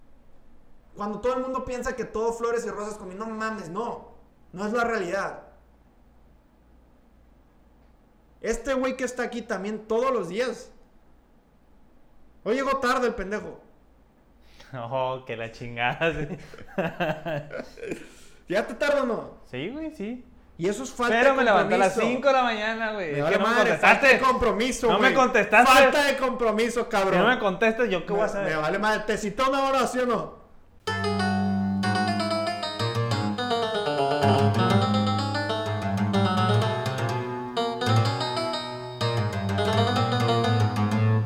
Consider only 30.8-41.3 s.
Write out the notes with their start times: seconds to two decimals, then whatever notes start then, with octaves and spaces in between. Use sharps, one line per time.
30.87 G2 A4
31.04 G#4
31.20 F#4
31.83 G#2 F#4
31.95 F#4
32.08 F4
32.20 E4
32.31 E4
32.47 F4
32.63 D#4
32.80 A#2 D#4
32.95 A#2
33.11 G#2 C#4
33.38 B3
33.51 A#3
33.62 A3
33.75 G#3
33.86 D3
33.98 C#3
34.11 D3
34.22 G#2 C#3
34.28 C3
34.34 G#2 C#3
34.54 A#2 F#3
34.70 G#2 G3
34.82 C4
34.94 C4
35.07 C4
35.19 C#4
35.35 D4
35.50 A3
35.66 G#2
35.82 G2
35.97 G#2
36.14 G#2 G3
36.25 F#3
36.37 A2 F#3
36.49 A#2 G#3
36.62 B2 A3
36.86 C3
36.98 A#2
37.09 B2
37.57 A#3
37.81 B3
37.86 A2 C4
37.96 A#2
38.05 B2 C#4
38.21 D#4
38.37 E4
38.53 D#4
39.01 A#2 D#4
39.17 G#2
39.33 G2
39.49 G2
39.58 G#3
39.65 G2
39.68 A3
39.73 G#2 A#3
39.87 B3
39.96 A#2 C4
40.12 B3
40.20 A#2
40.28 A#3
40.44 A2 B3
40.60 G#2
40.76 G#2
40.91 A2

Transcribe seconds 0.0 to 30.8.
Cuando todo el mundo piensa que todo flores y rosas conmigo, no mames, no, no es la realidad. Este güey que está aquí también todos los días. Hoy llegó tarde el pendejo. Oh, que la chingada. ¿Ya te tarda o no? Sí, güey, sí. Y eso es falta Pero de me levanté a las compromiso. 5 de la mañana, güey. Me vale no me madre, falta de compromiso, No me güey. contestaste. Falta de compromiso, Si cabrón. no me contestas, ¿yo qué voy a me, me hacer? vale madre. ¿Te citó una hora, sí o no?